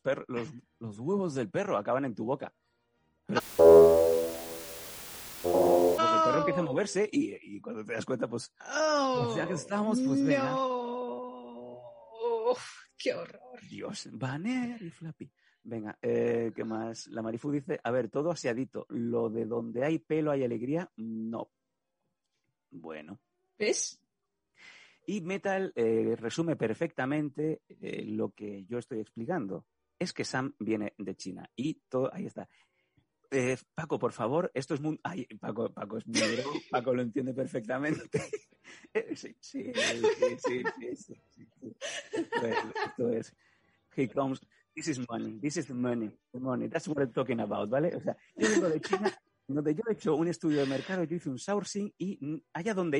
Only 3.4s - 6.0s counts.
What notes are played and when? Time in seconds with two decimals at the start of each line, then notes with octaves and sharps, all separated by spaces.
3.58 E2
5.44 F2
5.53 F#2
5.61 F2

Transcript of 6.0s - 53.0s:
porque el perro Oh. empieza a moverse y, y cuando te das cuenta, pues Oh, ya que estamos, pues venga. no. Uf, qué horror. Dios, Banner y Flappy. Venga, eh, ¿qué más? La Marifu dice, a ver, todo aseadito. Lo de donde hay pelo hay alegría, no. Bueno. ¿Ves? Y Metal eh, resume perfectamente eh, lo que yo estoy explicando. Es que Sam viene de China y todo, ahí está. Eh, Paco, por favor, esto es muy... Ay, Paco, Paco es muy... Paco lo entiende perfectamente. sí, sí, sí, sí, sí, sí, sí. Esto es... He comes this is money, this is money, the money, that's what I'm talking about, ¿vale? O sea, yo vengo de China, donde yo he hecho un estudio de mercado, yo hice un sourcing y mm, allá donde